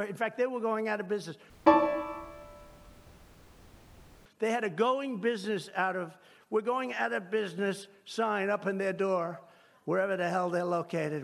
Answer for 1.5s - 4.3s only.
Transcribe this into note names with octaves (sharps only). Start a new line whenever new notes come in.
E4 D5 A5 C#6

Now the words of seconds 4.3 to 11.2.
They had a going business out of, we're going out of business sign up in their door wherever the hell they're located.